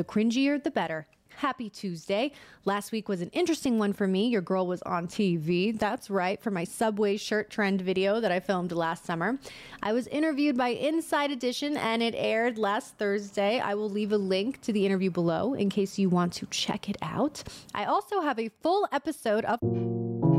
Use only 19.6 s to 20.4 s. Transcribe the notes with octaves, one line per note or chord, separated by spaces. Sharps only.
A#2 F#3 A#3
C#3 E3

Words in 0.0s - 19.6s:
Cringier, the Better. Happy Tuesday. Last week was an interesting one for me. Your girl was on TV. That's right, for my Subway shirt trend video that I filmed last summer. I was interviewed by Inside Edition and it aired last Thursday. I will leave a link to the interview below in case you want to check it out. I also have a full episode of